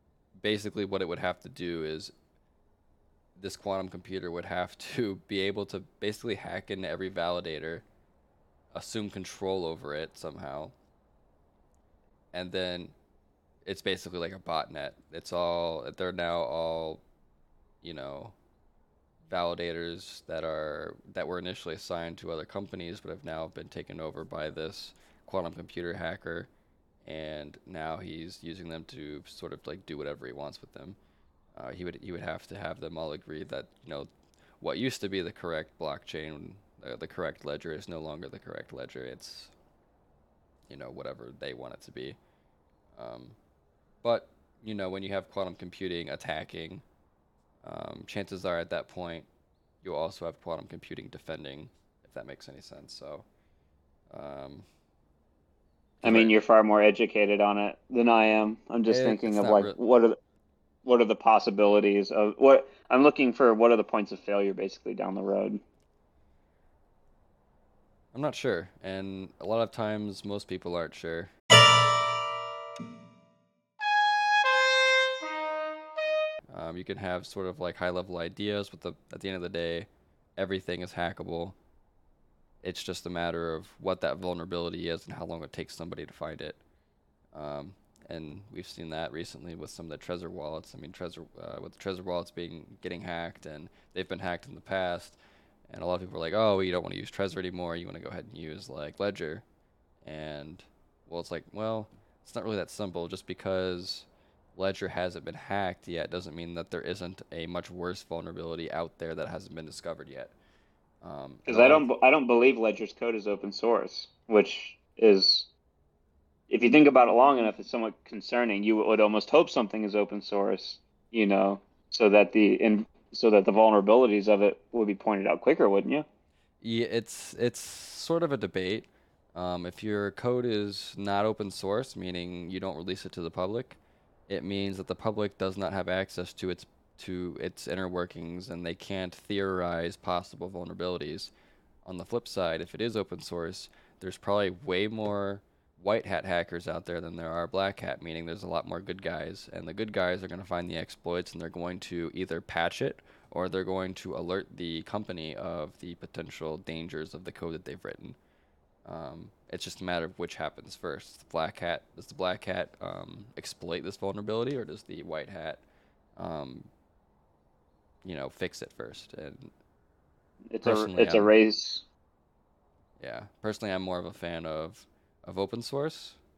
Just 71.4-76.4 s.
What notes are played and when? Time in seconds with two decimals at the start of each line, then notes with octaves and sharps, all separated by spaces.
71.50 A#4 D5 E5 B5
73.81 G#5
74.44 C5
75.23 D#4
75.97 D#5